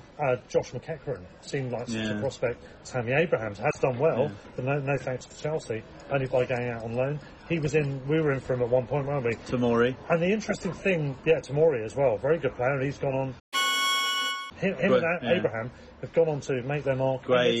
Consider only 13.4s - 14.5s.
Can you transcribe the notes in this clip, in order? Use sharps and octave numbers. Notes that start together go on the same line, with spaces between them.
C#6 F#6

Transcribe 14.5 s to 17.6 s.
him, him Good, and yeah. Abraham have gone on to make their mark Gray.